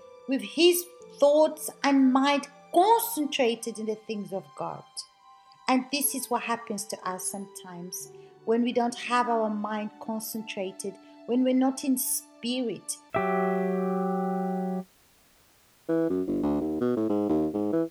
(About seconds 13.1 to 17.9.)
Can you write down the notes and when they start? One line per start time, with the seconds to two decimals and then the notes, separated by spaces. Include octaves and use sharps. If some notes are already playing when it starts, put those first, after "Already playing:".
13.15 F#3 G4 E5
15.89 E3
16.09 F#2
16.27 G1
16.43 D2
16.61 D#2
16.81 B2
16.97 A2
17.09 G#2
17.29 D#2
17.54 G#2
17.73 E3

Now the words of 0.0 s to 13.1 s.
with his thoughts and mind concentrated in the things of God. And this is what happens to us sometimes when we don't have our mind concentrated when we're not in spirit,